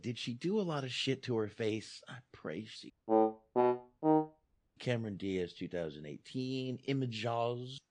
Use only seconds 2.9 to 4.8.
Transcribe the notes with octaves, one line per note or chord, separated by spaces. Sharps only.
A2
B2
D#3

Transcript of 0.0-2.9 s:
Did she do a lot of shit to her face? I pray she.